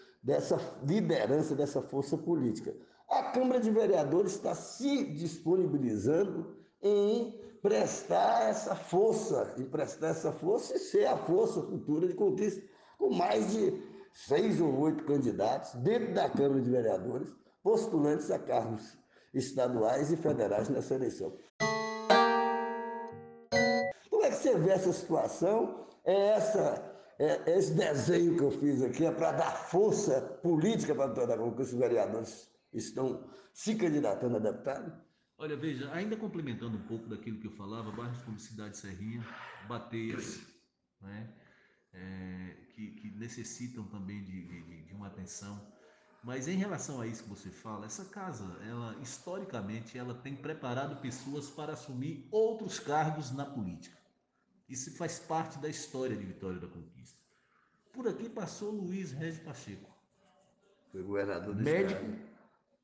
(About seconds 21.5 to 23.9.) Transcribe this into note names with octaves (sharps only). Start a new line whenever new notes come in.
A3 G#4 E5 B6
A#3 G4 G5 A#5 G#6
A#3 B3 C#5 F#5 B6